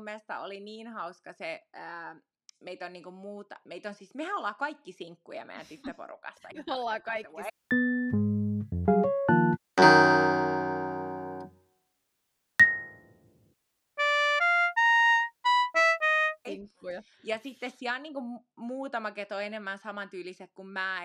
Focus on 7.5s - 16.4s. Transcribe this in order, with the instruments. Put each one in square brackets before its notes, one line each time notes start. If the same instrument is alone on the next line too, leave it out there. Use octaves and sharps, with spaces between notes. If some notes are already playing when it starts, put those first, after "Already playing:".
[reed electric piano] B3 A6
G#2 G#3
F2
F#3 G3 G#4 F5
C#5
D#3 F3 A#3 F4 A5 F#6
[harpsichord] F#2 D#3
[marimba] A#6
[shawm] D5
F5
A#5
B5
E5
D#5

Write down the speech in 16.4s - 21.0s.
sinkkuja. Ja sitten siellä on niinku mu- muutama keto enemmän samantyyliset kuin mä,